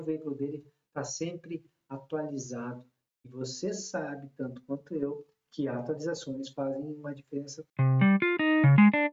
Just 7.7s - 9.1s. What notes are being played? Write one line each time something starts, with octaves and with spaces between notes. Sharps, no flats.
C3
G3
F4
D#4
C#3
G#3
D4